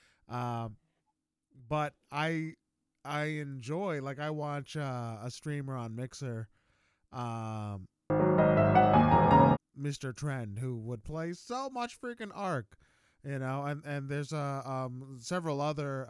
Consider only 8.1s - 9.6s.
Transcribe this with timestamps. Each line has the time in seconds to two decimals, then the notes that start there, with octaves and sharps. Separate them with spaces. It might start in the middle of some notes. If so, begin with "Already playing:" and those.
Already playing: G#1 G#2
8.20 F#3
8.38 G#1 D#5
8.57 G#2 E5
8.74 G#1 F#5
8.93 D#2 G#5
9.11 E1 A#5
9.30 C#3 A#5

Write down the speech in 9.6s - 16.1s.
Mr. Trend, who would play so much freaking Ark, you know, and and there's uh um several other